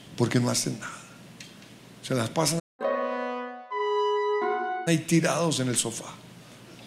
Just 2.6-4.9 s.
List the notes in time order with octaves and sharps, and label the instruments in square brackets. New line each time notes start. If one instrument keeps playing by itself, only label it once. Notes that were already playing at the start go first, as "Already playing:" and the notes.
[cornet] B3 [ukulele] C5 C#5 D#5
[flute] G#4 [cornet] B5
[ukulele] F4 F#4 [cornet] F#5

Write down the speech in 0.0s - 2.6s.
porque no hacen nada. Se las pasan